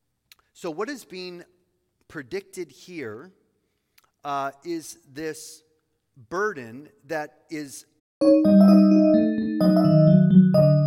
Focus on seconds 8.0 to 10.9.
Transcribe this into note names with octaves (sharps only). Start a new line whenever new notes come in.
D#4 C#5
G3 D#5
E5
D#4 D#5
D#4
A3
A3
F#3 D#5
E5
D#3
F#3
F#3
D3 D#5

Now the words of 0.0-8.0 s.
So, what is being predicted here uh, is this burden that is